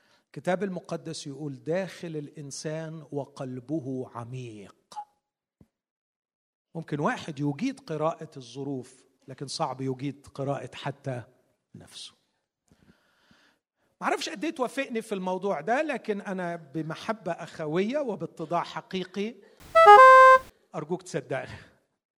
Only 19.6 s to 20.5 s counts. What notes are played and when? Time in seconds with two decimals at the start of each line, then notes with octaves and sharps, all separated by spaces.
19.76 E5
19.86 G#4
19.97 C5